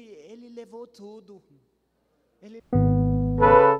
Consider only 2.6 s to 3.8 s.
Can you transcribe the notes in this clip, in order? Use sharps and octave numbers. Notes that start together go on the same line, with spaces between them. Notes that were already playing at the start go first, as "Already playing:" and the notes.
G#1 B3
C#3 A4 B4